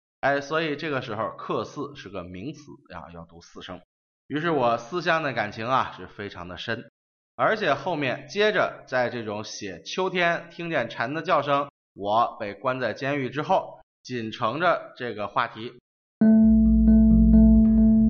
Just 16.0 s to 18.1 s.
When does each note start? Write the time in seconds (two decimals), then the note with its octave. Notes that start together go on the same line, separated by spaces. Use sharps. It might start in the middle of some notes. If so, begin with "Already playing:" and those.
16.21 A3
16.44 A#1
16.65 A#1
16.87 A3
17.10 A#1
17.33 A3
17.55 A1
17.78 A3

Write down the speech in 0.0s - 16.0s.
哎，所以这个时候客似是个名词啊，要读四声。于是我思乡的感情啊是非常的深，而且后面接着在这种写秋天听见蝉的叫声，我被关在监狱之后，紧承着这个话题